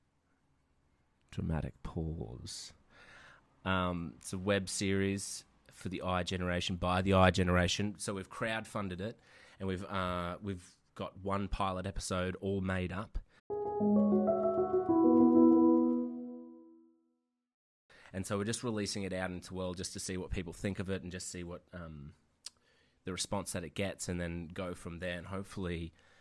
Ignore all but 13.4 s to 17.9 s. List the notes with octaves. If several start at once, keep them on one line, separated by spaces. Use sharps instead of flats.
G#4
G#4
G#3
C#5
F#4
E5
E5
F#4
F#4
E4
B3
B3
E4
B3